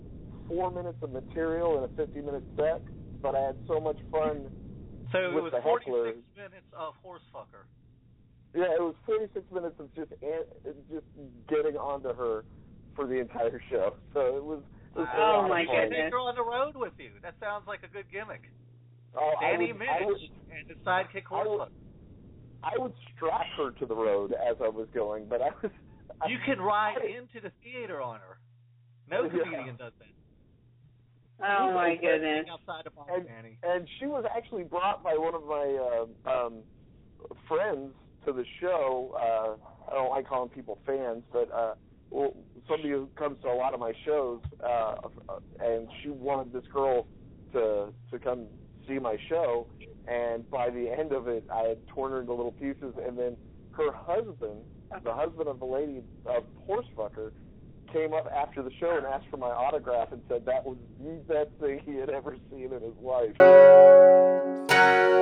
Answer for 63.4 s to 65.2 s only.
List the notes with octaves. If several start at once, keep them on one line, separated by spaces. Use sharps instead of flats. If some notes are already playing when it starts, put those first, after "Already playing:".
Already playing: C#3 F#3 C#4 F#4
F#3 C#4 F#4 A#4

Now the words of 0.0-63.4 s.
4 minutes of material in a 50 minute set, but I had so much fun. So it was 46 heckler. minutes of horsefucker. Yeah, it was 46 minutes of just an- just getting onto her for the entire show. So it was it was a Oh, lot of oh, my fun. goodness. Take her on the road with you. That sounds like a good gimmick. Oh, I Danny would, I would, and the sidekick I would- horsefucker. I would strap her to the road as I was going, but I was I- You can ride I- into the theater on her. No Yeah. does that. Oh my goodness. Outside of and, Danny. and she was actually brought by one of my uh, um, friends to the show. Uh, I don't like calling people fans, but uh, well, somebody who comes to a lot of my shows, uh, and she wanted this girl to to come see my show. And by the end of it, I had torn her into little pieces, and then her husband the husband of the lady of Horsefucker came up after the show and asked for my autograph and said that was the best thing he had ever seen in his life.